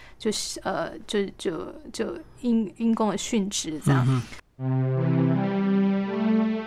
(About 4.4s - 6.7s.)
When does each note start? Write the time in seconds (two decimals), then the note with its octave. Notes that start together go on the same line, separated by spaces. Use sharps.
4.57 C3
4.94 E3
5.32 G3
6.05 A3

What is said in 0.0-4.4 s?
就是呃，就就就因因公而殉职这样。